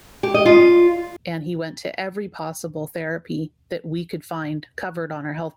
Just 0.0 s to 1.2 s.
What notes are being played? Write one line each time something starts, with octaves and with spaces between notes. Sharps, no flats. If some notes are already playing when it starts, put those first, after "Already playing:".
G4
D#5
F4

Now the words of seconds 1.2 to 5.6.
And he went to every possible therapy that we could find covered on our health